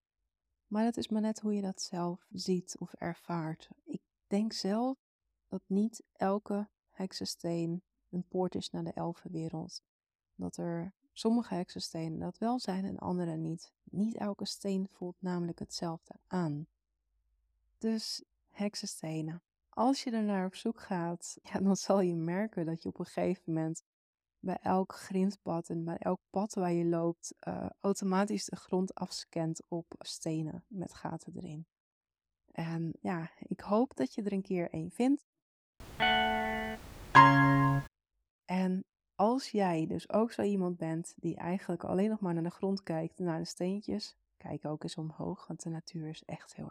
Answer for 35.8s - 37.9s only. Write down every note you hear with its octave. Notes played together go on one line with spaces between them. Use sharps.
A3 F#5
C#3 C#4 A#5 C6 G#6